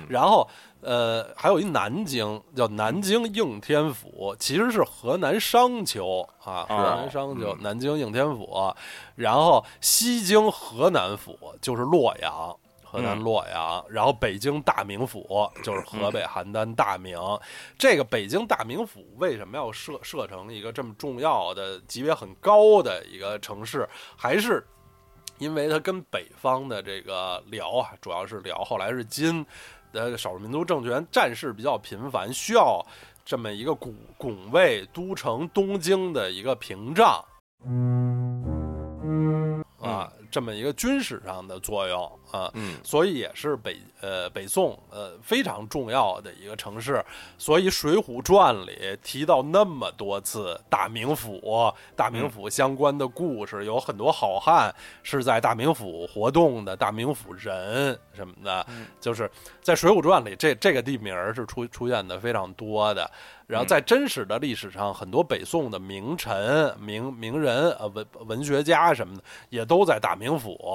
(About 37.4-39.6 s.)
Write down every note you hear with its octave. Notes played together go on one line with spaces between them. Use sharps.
B2
D#2
D#3